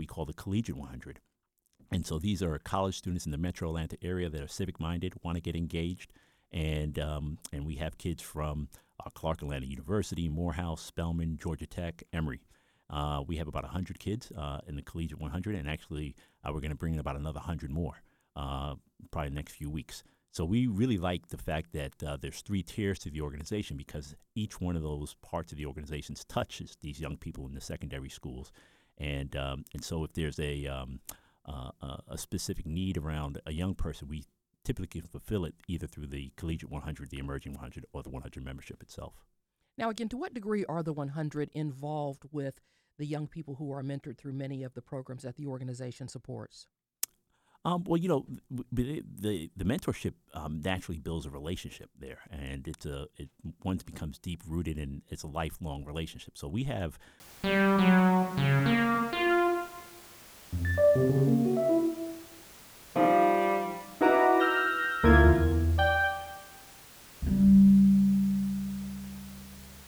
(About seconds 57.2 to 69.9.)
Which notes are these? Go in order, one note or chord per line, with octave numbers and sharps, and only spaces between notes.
G3
F#3
C#3
A#3
F4
F2
A6
D5
C3
C#3
A#3
F#4
E5
E4
F3 G3 D#4 F4
D#4 E4 F#4 B4 A#5 D6
E6 F6 G6 A#6
D2 A#3 E4 F4 G#6
E2
D5 G5
C#2 G3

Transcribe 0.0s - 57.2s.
we call the Collegiate 100. And so these are college students in the metro Atlanta area that are civic minded, want to get engaged. And, um, and we have kids from uh, Clark Atlanta University, Morehouse, Spelman, Georgia Tech, Emory. Uh, we have about 100 kids in the Collegiate 100, and actually, we're going to bring in about another 100 more probably the next few weeks. So we really like the fact that uh, there's three tiers to the organization because each one of those parts of the organization touches these young people in the secondary schools, and um, and so if there's a um, uh, a specific need around a young person, we typically can fulfill it either through the collegiate 100, the emerging 100, or the 100 membership itself. Now, again, to what degree are the 100 involved with the young people who are mentored through many of the programs that the organization supports? Um, well, you know, the the, mentorship um, naturally builds a relationship there, and it's a it once becomes deep rooted and it's a lifelong relationship. So we have